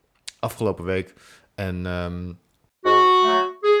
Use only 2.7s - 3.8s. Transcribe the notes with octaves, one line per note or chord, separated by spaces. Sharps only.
G#2 F#4
F#3 A3
G#4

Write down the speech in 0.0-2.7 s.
afgelopen week. En ehm,